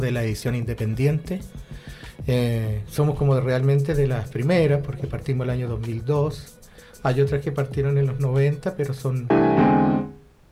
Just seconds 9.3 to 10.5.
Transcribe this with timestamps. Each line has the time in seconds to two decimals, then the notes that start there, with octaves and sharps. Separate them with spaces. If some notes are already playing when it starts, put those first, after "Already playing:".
Already playing: C2 C3 E3 A3 D4 G#5
9.57 E2 D3 G#3 C4